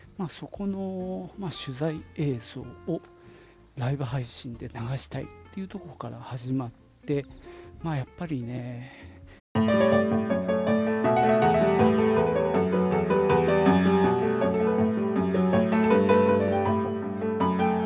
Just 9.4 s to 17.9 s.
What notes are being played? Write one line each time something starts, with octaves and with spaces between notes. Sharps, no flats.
A2
D5
G3
C#5
A2 D5
A2
F#2 C#5
A3 C#5
A2 D5
A3
B2 E5
F#5
A3
E5
E2 F#5
E5
G3
A2 B4
A3 A4
E2 B4
B4
G3 C#5
B4
F#2 A4
F#3 B4
E2 A4
G3 B4
E2 B4
G3 D5
F#2
G3
B2
A3
F#2 C#5
A4
A3
B4
A2
G3
F#2
F#3
A2 C#5
A3 A4
A4
G2 B4
A3 B4
G2 B4
D5
G3
G5
A2 B5
A2
G2
A3
F#2 B5
A3 G5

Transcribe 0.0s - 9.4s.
まあ、そこの、まあ、取材映像をライブ配信で流したいっていうところから始まって、まあ、やっぱりね、